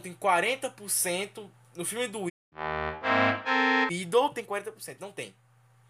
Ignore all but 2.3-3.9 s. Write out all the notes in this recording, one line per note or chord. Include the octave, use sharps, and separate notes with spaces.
D#2
G#2 A#3 C4 E4
C4 A4 A#4 G#5